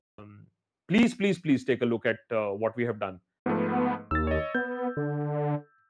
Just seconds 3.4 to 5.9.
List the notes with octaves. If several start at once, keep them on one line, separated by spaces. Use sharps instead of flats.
G#2 F3 A3 B3
D#2 E6 A6
C#5 D#5
B3 G6
D3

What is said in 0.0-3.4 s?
please please please take a look at what we have done